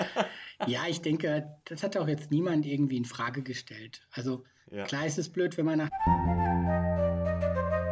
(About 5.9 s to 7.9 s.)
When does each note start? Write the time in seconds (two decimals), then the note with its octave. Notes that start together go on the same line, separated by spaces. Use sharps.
5.92 G5
5.99 A5
6.07 F2 A#5
6.25 F2 F5
6.37 A5
6.46 G5
6.67 D#5
6.96 D5
7.25 D#5
7.41 D5
7.55 C5
7.70 D#5